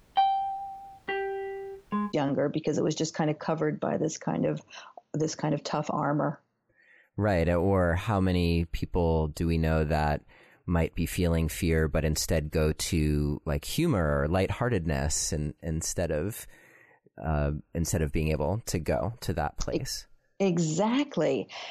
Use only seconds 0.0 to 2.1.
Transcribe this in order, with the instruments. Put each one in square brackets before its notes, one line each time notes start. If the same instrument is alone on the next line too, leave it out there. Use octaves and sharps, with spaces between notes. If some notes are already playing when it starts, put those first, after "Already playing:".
[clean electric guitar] G5
G4
G#3